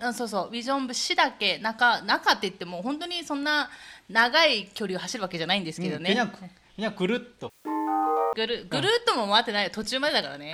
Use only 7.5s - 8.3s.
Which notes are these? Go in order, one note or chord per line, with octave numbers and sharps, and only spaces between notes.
D#4 G#4 A5 C6
G5 D#6 F#6
A#4 C6 D#6
C#5 E5 A#5 D6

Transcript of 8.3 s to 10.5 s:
ぐるぐるっとも回ってないよ途中までだからね。